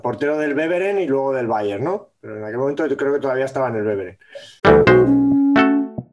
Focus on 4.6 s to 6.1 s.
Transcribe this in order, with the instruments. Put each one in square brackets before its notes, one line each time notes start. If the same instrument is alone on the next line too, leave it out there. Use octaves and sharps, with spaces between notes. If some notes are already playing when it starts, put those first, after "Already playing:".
[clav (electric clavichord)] D2 E3 G3 [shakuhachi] A4
[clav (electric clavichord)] B1 G#3 C5 [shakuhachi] F#4
[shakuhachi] C#4
[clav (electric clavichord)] A3 F#4 A4